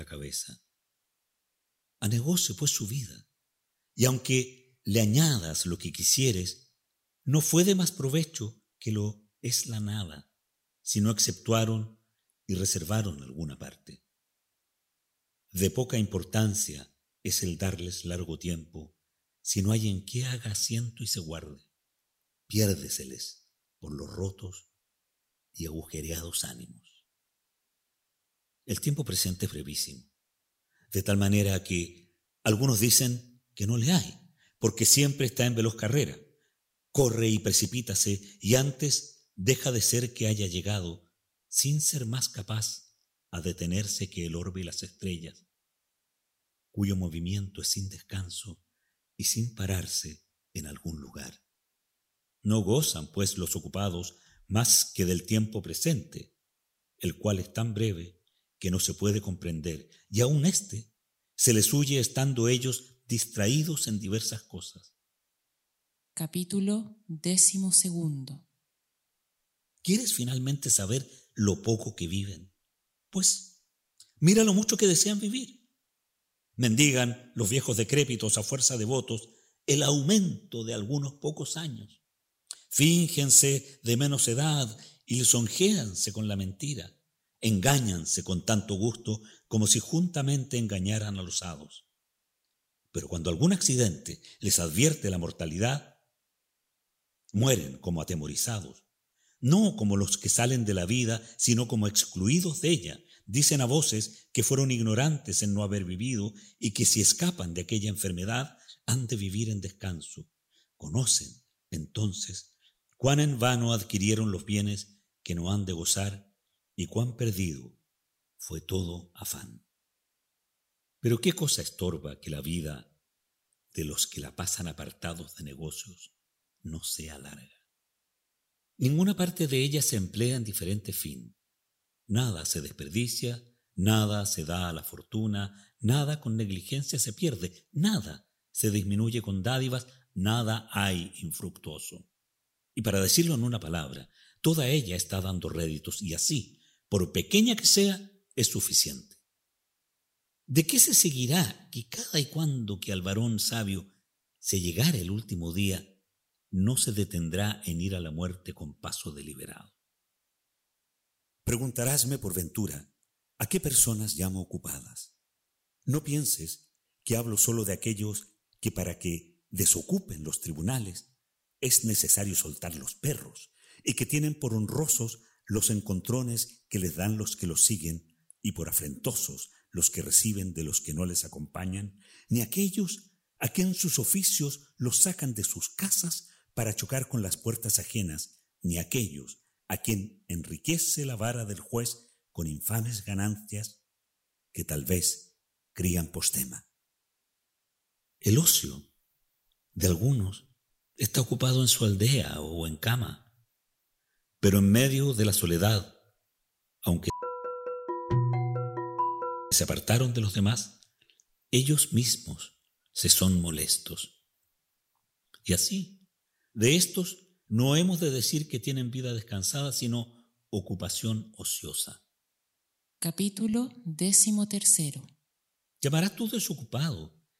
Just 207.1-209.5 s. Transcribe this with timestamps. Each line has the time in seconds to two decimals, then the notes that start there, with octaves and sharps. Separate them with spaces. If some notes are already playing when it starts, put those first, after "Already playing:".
Already playing: B5
207.22 B4
207.44 B4
207.67 B4
207.88 F4
208.10 B2 F4
208.33 F#5
208.55 B4
208.77 F4
208.99 B5
209.22 B4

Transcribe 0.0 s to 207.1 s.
cabeza. Anegóse pues su vida, y aunque le añadas lo que quisieres, no fue de más provecho que lo es la nada, si no exceptuaron y reservaron alguna parte. De poca importancia es el darles largo tiempo, si no hay en qué haga asiento y se guarde piérdeseles por los rotos y agujereados ánimos. El tiempo presente es brevísimo, de tal manera que algunos dicen que no le hay, porque siempre está en veloz carrera, corre y precipítase y antes deja de ser que haya llegado, sin ser más capaz a detenerse que el orbe y las estrellas, cuyo movimiento es sin descanso y sin pararse en algún lugar. No gozan, pues, los ocupados más que del tiempo presente, el cual es tan breve que no se puede comprender, y aun éste se les huye estando ellos distraídos en diversas cosas. Capítulo décimo segundo. ¿Quieres finalmente saber lo poco que viven? Pues mira lo mucho que desean vivir. Mendigan los viejos decrépitos a fuerza de votos el aumento de algunos pocos años Fíngense de menos edad y lisonjéanse con la mentira. Engáñanse con tanto gusto como si juntamente engañaran a los hados. Pero cuando algún accidente les advierte la mortalidad, mueren como atemorizados, no como los que salen de la vida, sino como excluidos de ella. Dicen a voces que fueron ignorantes en no haber vivido y que si escapan de aquella enfermedad han de vivir en descanso. Conocen entonces cuán en vano adquirieron los bienes que no han de gozar y cuán perdido fue todo afán. Pero qué cosa estorba que la vida de los que la pasan apartados de negocios no sea larga. Ninguna parte de ella se emplea en diferente fin. Nada se desperdicia, nada se da a la fortuna, nada con negligencia se pierde, nada se disminuye con dádivas, nada hay infructuoso. Y para decirlo en una palabra, toda ella está dando réditos y así, por pequeña que sea, es suficiente. ¿De qué se seguirá que cada y cuando que al varón sabio se llegara el último día, no se detendrá en ir a la muerte con paso deliberado? Preguntarásme por ventura, ¿a qué personas llamo ocupadas? No pienses que hablo solo de aquellos que para que desocupen los tribunales es necesario soltar los perros y que tienen por honrosos los encontrones que les dan los que los siguen y por afrentosos los que reciben de los que no les acompañan, ni aquellos a quien sus oficios los sacan de sus casas para chocar con las puertas ajenas, ni aquellos a quien enriquece la vara del juez con infames ganancias que tal vez crían postema. El ocio de algunos está ocupado en su aldea o en cama. Pero en medio de la soledad, aunque